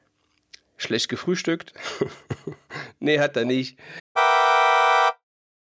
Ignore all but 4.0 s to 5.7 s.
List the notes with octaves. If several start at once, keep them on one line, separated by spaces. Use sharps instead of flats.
A#4 B4 E5 F#5 G5 D6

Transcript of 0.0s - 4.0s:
schlecht gefrühstückt? nee, hat er nicht.